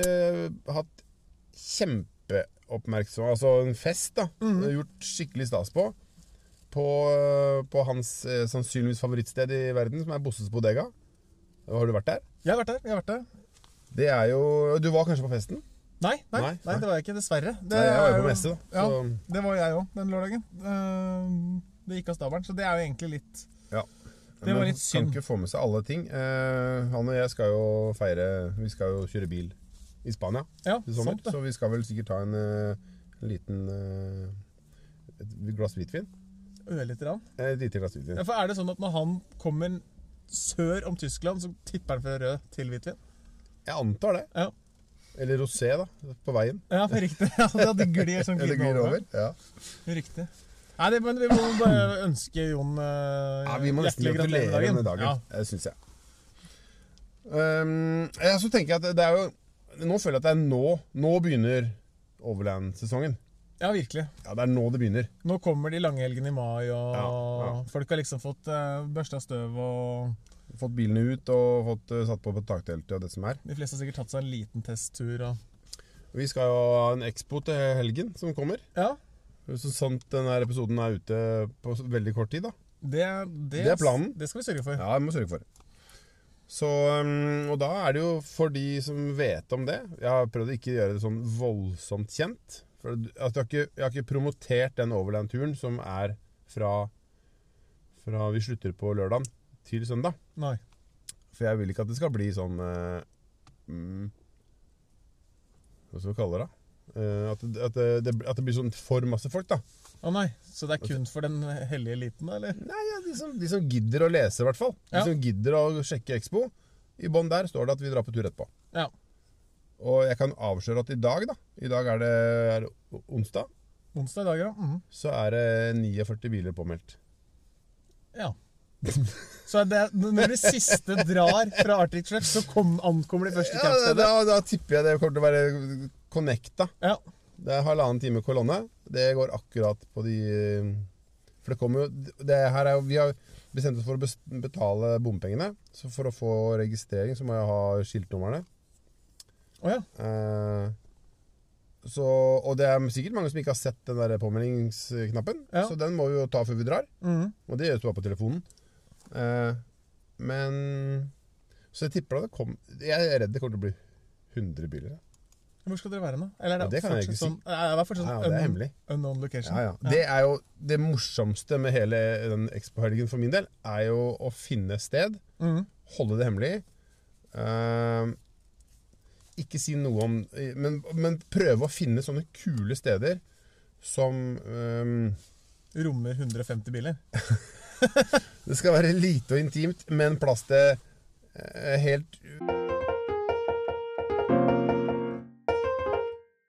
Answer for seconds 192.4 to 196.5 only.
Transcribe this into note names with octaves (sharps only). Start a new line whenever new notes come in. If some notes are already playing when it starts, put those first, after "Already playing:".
Already playing: F3 C4
A#4
C5
C5
A#4
G#4
A#4
A#4
A#4
A#4
G#4
A#4
C3 F3 A#3 C#4 C5
A#4
A#4
A#4
A#4
C5
C5
G#4
A#4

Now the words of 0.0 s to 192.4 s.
eh, hatt kjempeoppmerksomhet Altså en fest, da. Gjort skikkelig stas på. På, eh, på hans eh, sannsynligvis favorittsted i verden, som er Bosses Bodega. Har du vært der? Jeg har vært der. jeg har vært der. Det er jo Du var kanskje på festen? Nei, nei, Nei, nei, det var jeg ikke. Dessverre. Det Nei, jeg var jo på messe, da. Ja, Så, det var jeg òg den lørdagen. Eh, Det gikk av stabelen, så det er jo egentlig litt ja. Det var litt synd. Kan ikke få med seg alle ting. Eh, han og jeg skal jo feire Vi skal jo kjøre bil i Spania. Ja, i sommer. Så vi skal vel sikkert ta en, eh, en liten et glass hvitvin. Ørlite grann. Et lite glass hvitvin. Ja, for er det sånn at når han kommer sør om Tyskland, så tipper han fra rød til hvitvin? Jeg antar det. Ja. Eller rosé, da. På veien. Ja, for riktig. Ja, det glir sånn Eller glir over. Ja. Riktig. Nei, det, men vi må bare ønske Jon uh, ja, Vi må nesten gratulere denne dagen. Ja. Det syns jeg. Um, jeg så tenker jeg at det er jo Nå føler jeg at det er nå Nå begynner Overland-sesongen. ja, virkelig. Ja, det er nå det begynner. Nå kommer de lange helgene i mai, og Ja, ja. folk har liksom fått uh, børsta støv, og Fått bilene ut og fått uh, satt på på takteltet og det som er. de fleste har sikkert tatt seg en liten testtur. Og... Vi skal jo ha en expo til helgen som kommer. Ja, Så sant denne episoden er ute på veldig kort tid, da. det, det, Det er planen. Det skal vi sørge for. Ja, vi må sørge for. Så, um, og da er det jo for de som vet om det Jeg har prøvd å ikke gjøre det sånn voldsomt kjent. For at jeg, har ikke, jeg har ikke promotert den Overland-turen som er fra, fra vi slutter på lørdag til søndag. Nei. For jeg vil ikke at det skal bli sånn uh, mm, Hva skal vi kalle det? Eh, at, det, at, det, at det blir sånn for masse folk, da. Å nei, så det er kun for den hellige eliten, da, eller? Nei, ja, de, som, de som gidder å lese, i hvert fall. De Ja. som gidder å sjekke Expo. I bånn der står det at vi drar på tur etterpå. Ja. Og jeg kan avsløre at i dag, da I dag er det er det onsdag. Onsdag i dag, ja. Mhm. Så er det 49 biler påmeldt. Ja. Så det, når det siste drar fra Arctic Stretch, så kom, ankommer de første til campstedet? da, da tipper jeg det kommer til å være connecta. Ja. Det er halvannen time kolonne. Det går akkurat på de For det kommer jo det her er, jo- Vi har bestemt oss for å betale bompengene. Så for å få registrering så må jeg ha skiltnumrene. Oh, ja. Eh, så, og det er sikkert mange som ikke har sett den der påmeldingsknappen. Ja. Så den må vi jo ta før vi drar. Mm. Og det gjøres bare på telefonen. Eh, men Så jeg tipper da det kom Jeg er redd det kommer til å bli 100 biler. Hvor skal dere være nå? Eller er Ja, det kan jeg ikke si. sånn, er det fortsatt Ja, sånn ja, det er hemmelig. unknown location? Ja, ja. Det er jo det morsomste med hele den Expo-helgen for min del, er jo å finne sted, mm. holde det hemmelig. Uh, ikke si noe om men, men prøve å finne sånne kule steder som um, Rommer 150 biler. Det skal være lite og intimt, men plass til eh, helt,